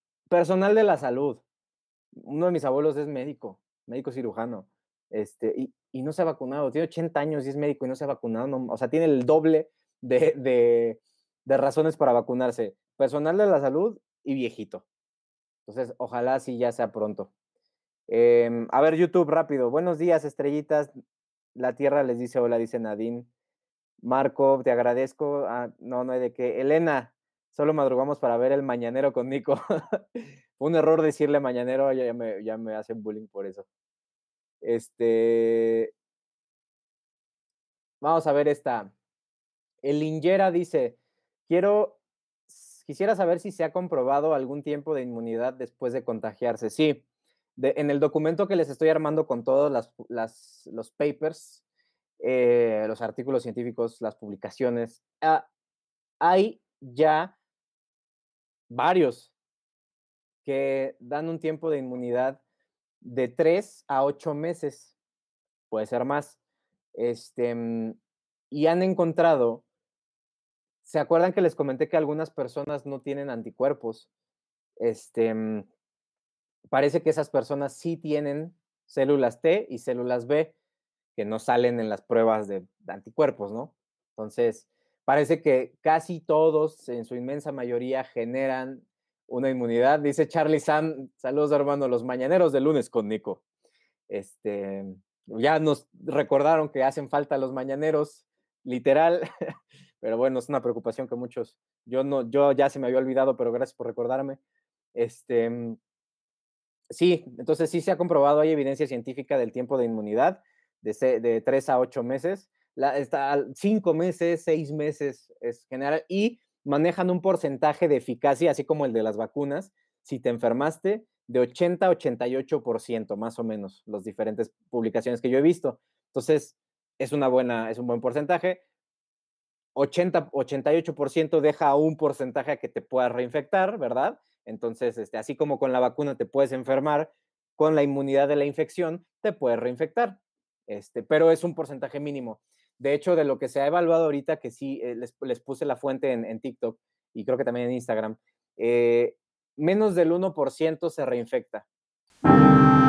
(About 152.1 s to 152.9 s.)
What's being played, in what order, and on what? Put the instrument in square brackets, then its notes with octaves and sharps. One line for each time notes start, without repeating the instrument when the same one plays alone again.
[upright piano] F1 D#2 D3 G3 [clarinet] C4